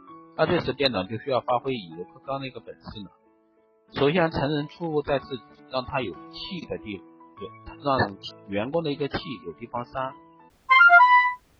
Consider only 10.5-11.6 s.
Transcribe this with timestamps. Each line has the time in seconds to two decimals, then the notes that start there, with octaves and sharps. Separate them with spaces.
10.70 C6
10.80 F6
10.90 F5
10.99 B5